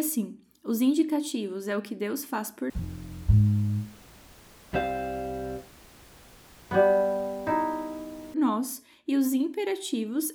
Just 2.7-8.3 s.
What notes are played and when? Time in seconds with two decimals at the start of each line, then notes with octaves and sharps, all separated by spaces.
2.75 F1
3.28 G#2
4.73 C2 G3 C4 C5 F5
6.71 G3 B3
7.47 D#4 E4